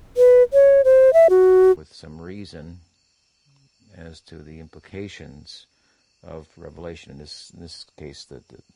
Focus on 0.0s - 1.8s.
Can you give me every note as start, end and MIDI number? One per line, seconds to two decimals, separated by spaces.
0.17 0.43 71
0.53 0.82 73
0.85 1.13 72
1.13 1.27 76
1.30 1.71 66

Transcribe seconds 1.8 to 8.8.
with some reason as to the implications of Revelation. In this in this case, the the,